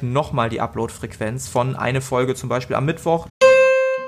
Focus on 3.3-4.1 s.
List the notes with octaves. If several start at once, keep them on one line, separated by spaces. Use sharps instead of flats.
C5